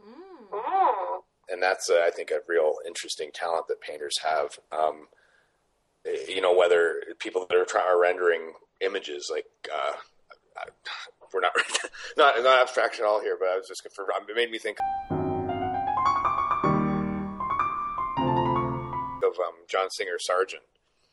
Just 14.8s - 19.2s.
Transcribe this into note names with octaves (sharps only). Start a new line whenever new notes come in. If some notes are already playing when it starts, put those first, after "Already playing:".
Already playing: G5
G#1 F#2 D#3 F#3
F5
F#5
G5
G#5
C6
C#6
C#6
D6
C#6
D6
D#2 D#3 G3 C#6
C6
C#6
D6
C6
D2 C3 F3 A#5
A5
A#5
B5
C#6
B5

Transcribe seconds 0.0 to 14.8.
Mm. Mm. And that's, uh, I think, a real interesting talent that painters have. Um, you know, whether people that are trying are rendering images like uh, I- we're not not not abstraction at all here, but I was just for it made me think